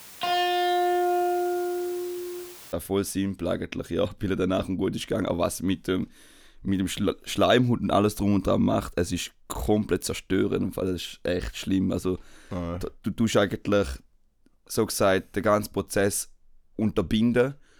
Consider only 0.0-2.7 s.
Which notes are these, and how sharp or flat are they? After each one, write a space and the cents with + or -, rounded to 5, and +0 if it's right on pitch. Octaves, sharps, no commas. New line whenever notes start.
F4 +30